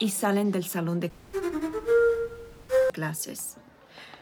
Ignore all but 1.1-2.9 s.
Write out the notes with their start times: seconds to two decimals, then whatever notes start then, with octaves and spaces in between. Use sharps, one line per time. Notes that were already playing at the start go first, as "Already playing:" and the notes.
1.34 G4
1.42 F4
1.53 D#4
1.61 E4
1.73 A4
1.85 A#4
2.71 C5